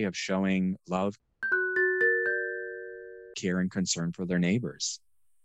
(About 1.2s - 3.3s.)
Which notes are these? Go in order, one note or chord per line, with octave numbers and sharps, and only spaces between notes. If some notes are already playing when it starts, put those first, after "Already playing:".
G6
F#4 F#6
F#4 A6
A#4 A6
D5 G6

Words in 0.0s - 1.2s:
of showing love,